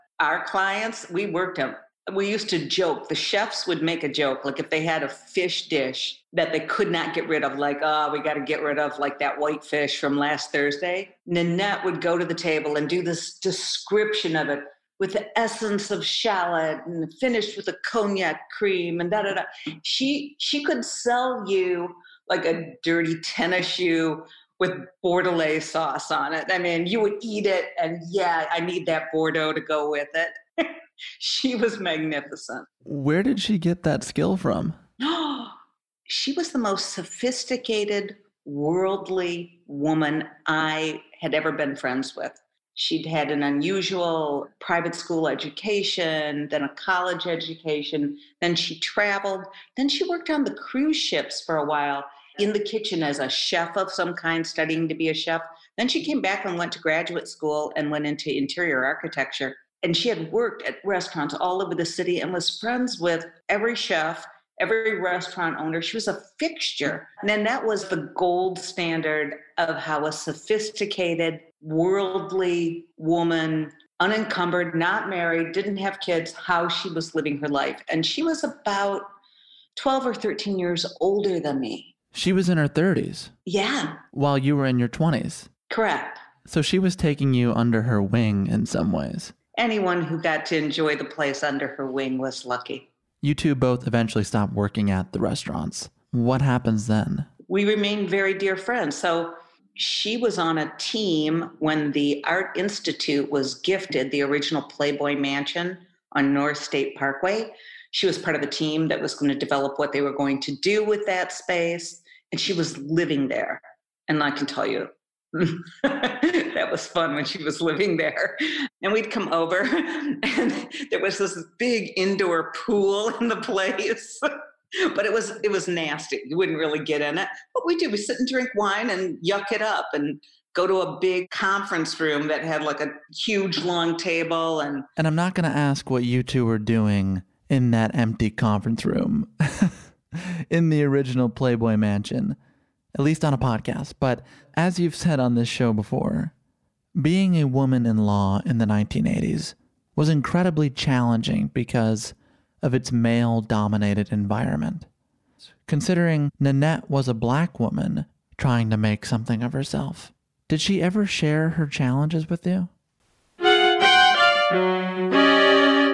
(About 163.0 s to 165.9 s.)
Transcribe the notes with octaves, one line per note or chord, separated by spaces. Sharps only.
F4 G#4 F5 F#5
F#5 G5 C6
D5 F5
F#3
C#4 G4 D5 D#5